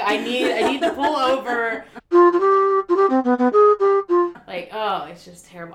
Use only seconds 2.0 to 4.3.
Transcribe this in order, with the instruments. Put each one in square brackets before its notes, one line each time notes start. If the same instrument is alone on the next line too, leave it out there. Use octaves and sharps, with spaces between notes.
[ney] F4
F4
G4
F4
G4
C4
B3
B3
G#4
G4
F4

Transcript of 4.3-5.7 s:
Like oh, it's just terrible.